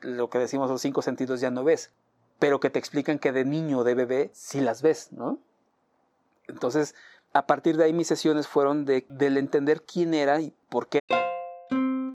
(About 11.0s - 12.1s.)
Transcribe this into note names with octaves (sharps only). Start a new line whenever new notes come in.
C5 F5
C4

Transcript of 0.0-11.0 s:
lo que decimos los cinco sentidos ya no ves, pero que te explican que de niño o de bebé sí las ves, ¿no? Entonces, a partir de ahí mis sesiones fueron de, del entender quién era y por qué